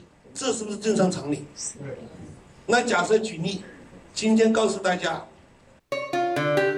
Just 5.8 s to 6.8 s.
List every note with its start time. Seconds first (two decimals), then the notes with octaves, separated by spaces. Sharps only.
5.92 C#5
6.13 F4
6.36 D3
6.57 G4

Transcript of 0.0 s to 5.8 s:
这是不是正常常理？那假设举例，今天告诉大家，